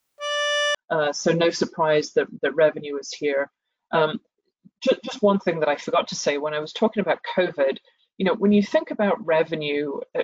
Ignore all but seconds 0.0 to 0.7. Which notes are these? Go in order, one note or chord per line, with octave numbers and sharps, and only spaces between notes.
D5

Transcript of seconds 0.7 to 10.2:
Uh, so no surprise that, that revenue is here. Um, just, just one thing that I forgot to say when I was talking about COVID, you know, when you think about revenue,